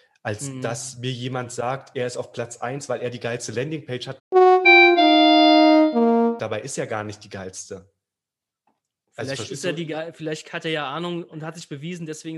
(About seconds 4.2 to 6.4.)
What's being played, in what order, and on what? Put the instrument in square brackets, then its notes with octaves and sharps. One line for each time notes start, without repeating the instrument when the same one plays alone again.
[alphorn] F#4
[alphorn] F4 [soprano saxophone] G5
[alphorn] D#4 [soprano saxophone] F5
[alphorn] A#3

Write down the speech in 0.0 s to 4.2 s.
Als mhm. dass mir jemand sagt, er ist auf Platz eins, weil er die geilste Landingpage hat,